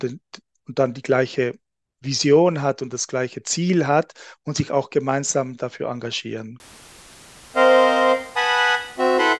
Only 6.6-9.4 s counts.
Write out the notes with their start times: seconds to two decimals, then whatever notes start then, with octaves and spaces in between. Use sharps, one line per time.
7.56 C4 A#4 C5 D#5 F5
8.36 B4 F#5 G#5 A5 B5 D#6
8.99 C4 F#4 E5
9.19 E4 A4 B4 E5 F#5 C6